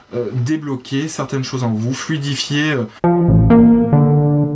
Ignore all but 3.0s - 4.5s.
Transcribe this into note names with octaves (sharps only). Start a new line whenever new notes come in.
F3
A1
A#3
D3